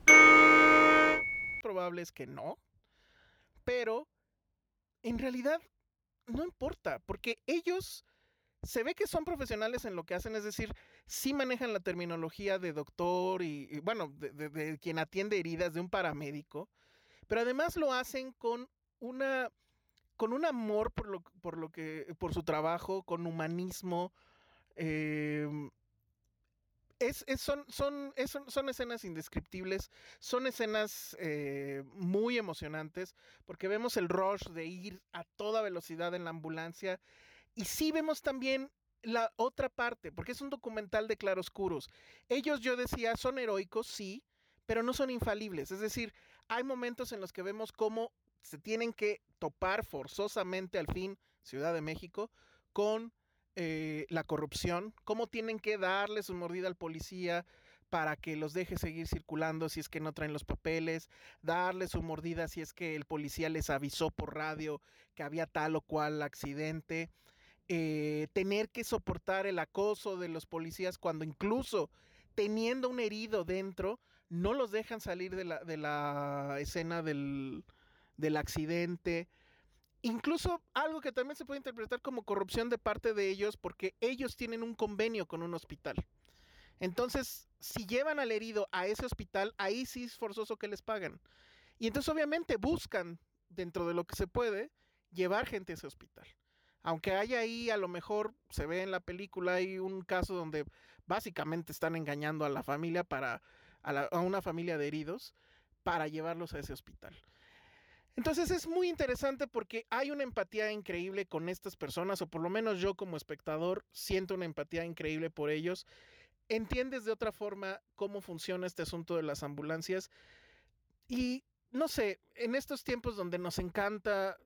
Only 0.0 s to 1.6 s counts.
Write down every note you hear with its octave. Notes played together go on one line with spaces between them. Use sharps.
F2 D#3 D#4 C#7